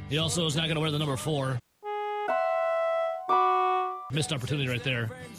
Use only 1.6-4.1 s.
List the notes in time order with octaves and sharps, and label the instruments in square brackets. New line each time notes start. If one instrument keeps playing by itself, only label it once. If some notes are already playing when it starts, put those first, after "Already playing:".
[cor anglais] G#4
[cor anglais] E5 [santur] F#5 C6
[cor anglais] F#4 [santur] B5 D6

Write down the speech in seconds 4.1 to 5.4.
Missed opportunity right there.